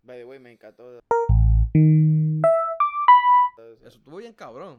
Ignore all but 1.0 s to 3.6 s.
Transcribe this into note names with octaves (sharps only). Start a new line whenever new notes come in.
A#4
A1
D#3
E5
D6
B5